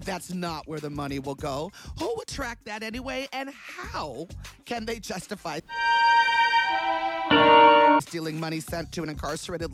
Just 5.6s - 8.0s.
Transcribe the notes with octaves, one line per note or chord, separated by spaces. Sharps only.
A#5 G6 D7
E4 G5
D4 D#4 A#4 C#6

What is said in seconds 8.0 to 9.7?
stealing money sent to an incarcerated